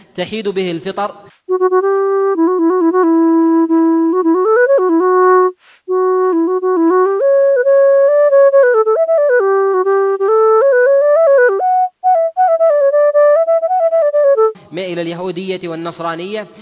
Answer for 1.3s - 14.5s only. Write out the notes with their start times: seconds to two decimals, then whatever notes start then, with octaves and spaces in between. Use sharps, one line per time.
1.49 F#4
1.60 F#4
1.71 F#4
1.82 G4
2.36 E4
2.47 F#4
2.59 E4
2.70 F#4
2.81 E4
2.92 F#4
3.03 E4
3.69 E4
4.13 F#4
4.24 E4
4.35 F#4
4.45 A4
4.56 B4
4.68 C#5
4.78 F#4
4.89 E4
5.00 F#4
5.88 F#4
6.33 E4
6.47 F#4
6.62 F#4
6.77 E4
6.90 F#4
7.06 G4
7.20 C#5
7.56 B4
7.64 C#5
8.08 D5
8.31 C#5
8.52 C#5
8.63 B4
8.74 A4
8.85 A4
8.96 E5
9.07 E5
9.18 D5
9.29 B4
9.40 G4
9.74 F#4
9.85 G4
10.19 G4
10.28 A4
10.62 C#5
10.72 B4
10.86 C#5
11.01 D5
11.16 E5
11.27 C#5
11.38 B4
11.49 G4
11.60 F#5
12.04 F#5
12.15 E5
12.37 F#5
12.48 E5
12.59 E5
12.70 D5
12.81 C#5
12.92 D5
13.14 D5
13.36 E5
13.47 E5
13.62 E5
13.69 F#5
13.80 E5
13.91 E5
14.02 D5
14.13 D5
14.24 C#5
14.36 A4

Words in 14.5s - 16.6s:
إلى اليهودية والنصرانية.